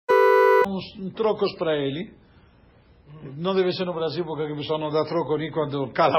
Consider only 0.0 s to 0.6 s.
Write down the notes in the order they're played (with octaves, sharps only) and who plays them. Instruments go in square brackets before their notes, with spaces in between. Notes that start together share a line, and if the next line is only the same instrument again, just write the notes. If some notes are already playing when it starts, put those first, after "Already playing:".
[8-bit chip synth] G4 A4 [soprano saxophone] B4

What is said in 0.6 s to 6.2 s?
uns, uns trocos para ele. Não deve ser no Brasil porque o pessoal não dá troco nem quando cala